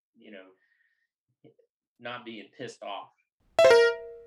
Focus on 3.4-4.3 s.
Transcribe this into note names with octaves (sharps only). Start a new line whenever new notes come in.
E5
C5
A#4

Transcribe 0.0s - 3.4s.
you know, not being pissed off.